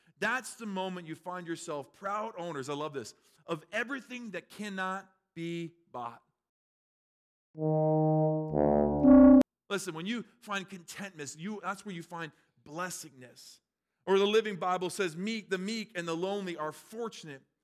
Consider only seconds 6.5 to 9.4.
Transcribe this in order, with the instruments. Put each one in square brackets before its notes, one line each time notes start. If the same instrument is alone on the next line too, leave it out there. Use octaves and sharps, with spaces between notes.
[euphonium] D#3
D2
[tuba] C4 [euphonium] D4